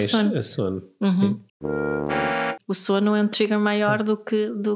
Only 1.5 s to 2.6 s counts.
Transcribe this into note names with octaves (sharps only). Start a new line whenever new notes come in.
D2 A#4
E3 A#3 C#4 G5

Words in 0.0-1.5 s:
o sono. É sono. Uhum.